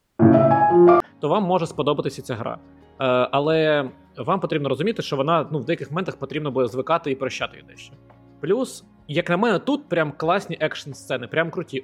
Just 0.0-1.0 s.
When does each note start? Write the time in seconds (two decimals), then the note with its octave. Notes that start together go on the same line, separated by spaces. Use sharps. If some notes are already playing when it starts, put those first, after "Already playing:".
0.19 A2 C#3
0.34 E5
0.51 G#5
0.70 F3
0.87 E5 F5 D6